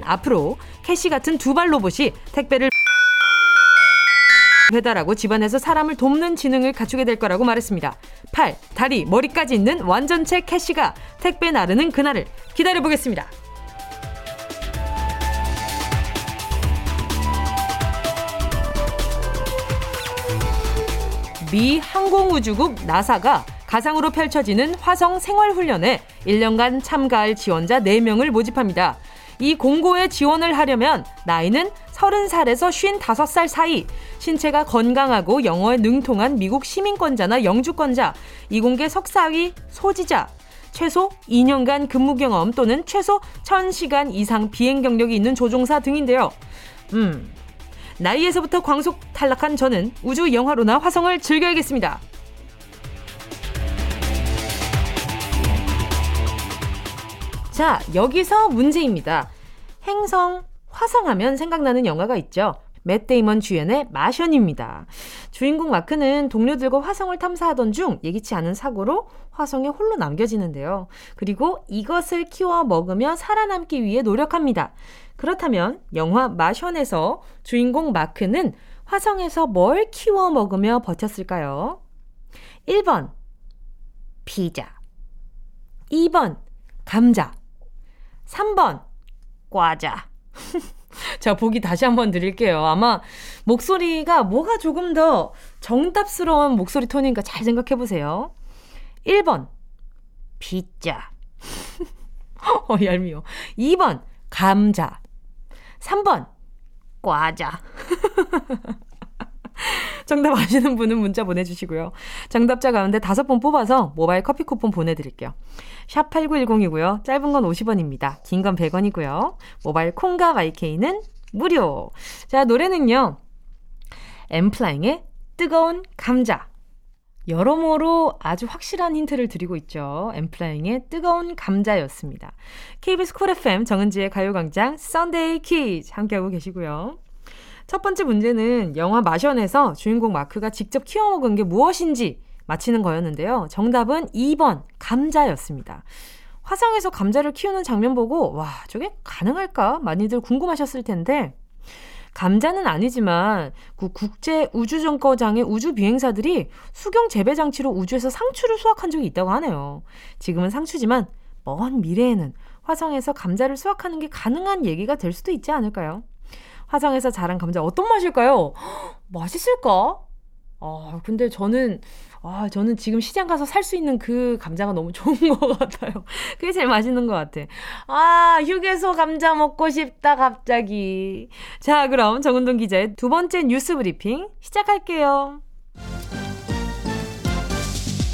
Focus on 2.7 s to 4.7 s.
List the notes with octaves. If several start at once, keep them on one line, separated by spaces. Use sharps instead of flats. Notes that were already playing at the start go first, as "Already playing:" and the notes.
D7
F#6
F6
F#6
C#7
B6
A6
G#6